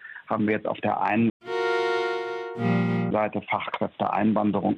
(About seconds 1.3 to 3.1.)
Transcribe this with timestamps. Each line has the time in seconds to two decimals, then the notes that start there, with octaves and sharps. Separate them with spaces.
1.46 F4 F#4 A#4
2.57 A#2 F3 G3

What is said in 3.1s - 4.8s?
Seite Fachkräfteeinwanderung